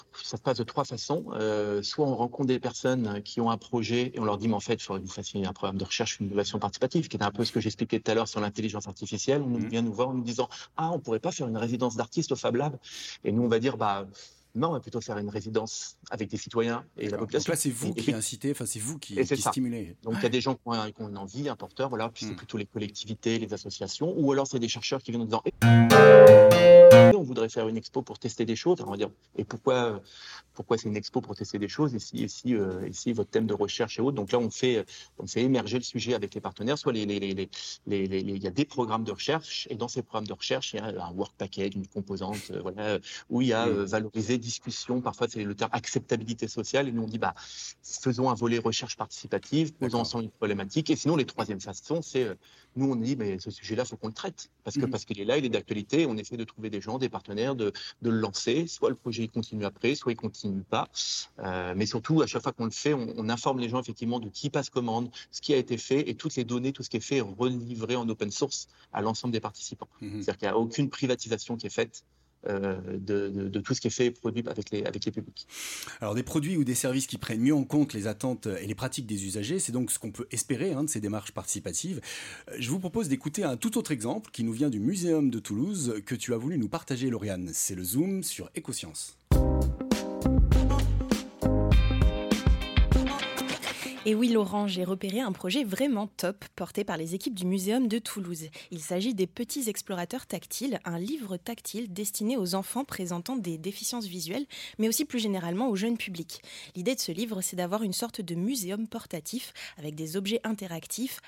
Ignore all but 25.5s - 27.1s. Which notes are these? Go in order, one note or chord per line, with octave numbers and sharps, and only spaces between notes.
A#2
D3 G#3 C4
A2
F3
A#2